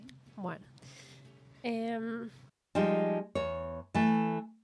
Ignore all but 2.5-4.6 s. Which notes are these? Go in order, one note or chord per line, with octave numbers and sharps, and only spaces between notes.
F3 G3 G#3 D#4
E2 C#5
E3 A3